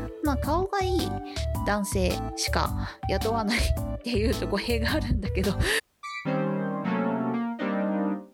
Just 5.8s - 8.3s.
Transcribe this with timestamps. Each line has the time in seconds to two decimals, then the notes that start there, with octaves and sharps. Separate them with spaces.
6.03 D6 B6 C#7 D7
6.25 D#3 G3 C4 C#4 C5
6.84 C3 F#3 A3 A#3 C#4 A4
7.34 A#3
7.59 G3 A#3 C4 D4 D#4